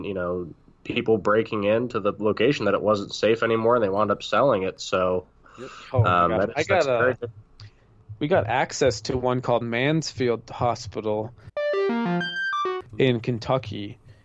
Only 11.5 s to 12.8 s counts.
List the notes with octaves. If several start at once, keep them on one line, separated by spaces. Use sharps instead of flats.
D5
G4
A#3
F3
G6
G6
D6
F#4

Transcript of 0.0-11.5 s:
you know people breaking into the location that it wasn't safe anymore, and they wound up selling it. So. Yep. Oh um, I got a, we got access to one called Mansfield Hospital